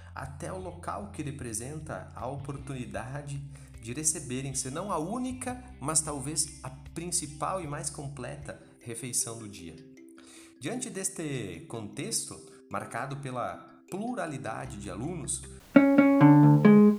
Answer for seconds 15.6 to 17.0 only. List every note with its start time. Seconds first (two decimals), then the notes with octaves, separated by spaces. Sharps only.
15.76 C#4
15.98 C#4
16.21 D3
16.43 D2
16.65 G#3